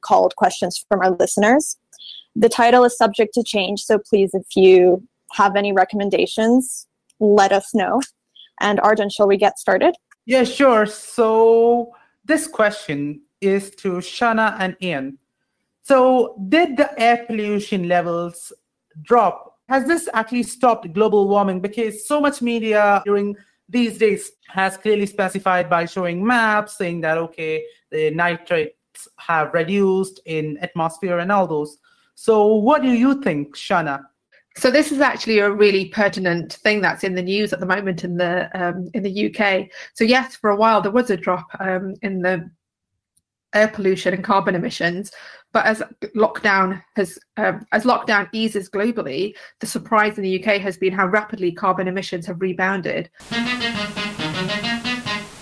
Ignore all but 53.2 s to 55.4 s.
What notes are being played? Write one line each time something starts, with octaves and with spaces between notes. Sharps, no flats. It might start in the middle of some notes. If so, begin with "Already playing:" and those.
A#3
B3
A#3
G#3
G#3
D#3
F#3
G#3
A#3
B3
G#3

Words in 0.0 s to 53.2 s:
called Questions from Our Listeners. The title is subject to change, so please, if you have any recommendations, let us know. And Arjun, shall we get started? Yeah, sure. So this question is to Shana and Ian. So, did the air pollution levels drop? Has this actually stopped global warming? Because so much media during these days has clearly specified by showing maps saying that okay, the nitrates have reduced in atmosphere and all those. So what do you think, Shana? So this is actually a really pertinent thing that's in the news at the moment in the um, in the UK. So yes, for a while there was a drop um, in the air pollution and carbon emissions, but as lockdown has um, as lockdown eases globally, the surprise in the UK has been how rapidly carbon emissions have rebounded,